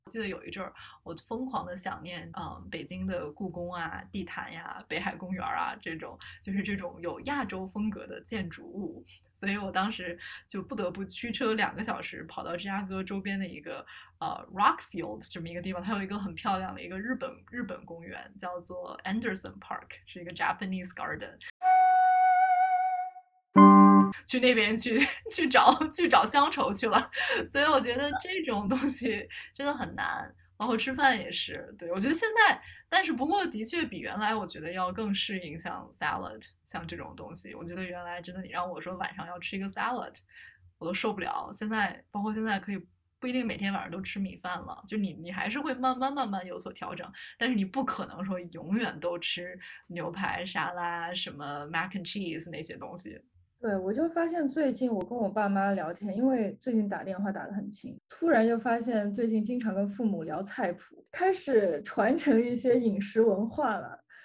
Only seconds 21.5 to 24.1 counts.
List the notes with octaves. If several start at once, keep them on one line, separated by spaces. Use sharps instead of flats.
F#5
G3 D4 G4 C6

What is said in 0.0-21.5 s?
记得有一阵儿，我疯狂的想念，嗯，北京的故宫啊、地坛呀、北海公园啊，这种就是这种有亚洲风格的建筑物。所以我当时就不得不驱车两个小时跑到芝加哥周边的一个 呃 Rockfield 这么一个地方，它有一个很漂亮的一个日本日本公园，叫做 Anderson Park，是一个 Japanese garden。